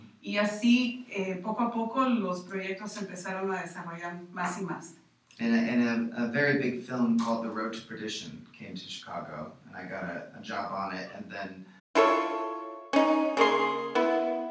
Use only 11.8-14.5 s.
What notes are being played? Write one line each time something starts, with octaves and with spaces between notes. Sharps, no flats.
E4 F4 A4 C#5
C#4 D#4
C#3 A#3 G#4 C6
B3 E4